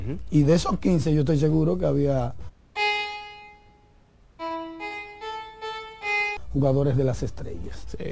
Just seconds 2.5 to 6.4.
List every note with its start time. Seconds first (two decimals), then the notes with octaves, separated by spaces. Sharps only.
2.76 G#4
4.39 E4
4.80 G#4
5.21 A4
5.62 A4
6.03 G#4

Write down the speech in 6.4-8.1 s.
jugadores de las estrellas.